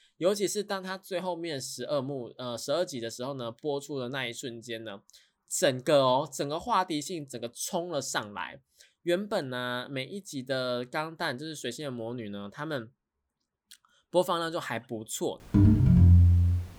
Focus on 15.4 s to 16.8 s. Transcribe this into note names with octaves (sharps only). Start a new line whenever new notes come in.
G2
A3
C3
F3
F2